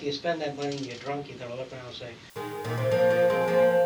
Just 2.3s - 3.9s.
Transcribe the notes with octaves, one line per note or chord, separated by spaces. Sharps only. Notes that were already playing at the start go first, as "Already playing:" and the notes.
D#3 G#3
A#2 D#3
C3
F3 A#3
F3 A#3
G#3 C4
F3 A#3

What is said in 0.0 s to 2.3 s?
you spend that money and you're drunk, you're gonna look around and say,